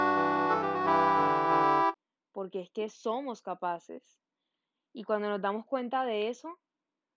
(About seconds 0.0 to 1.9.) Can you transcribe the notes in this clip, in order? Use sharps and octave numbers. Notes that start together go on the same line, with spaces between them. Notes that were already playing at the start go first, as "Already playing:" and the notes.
Already playing: G2 D4 F#4
E3
G2 A4
G4
F#4
E3 E4 G4
D3
D3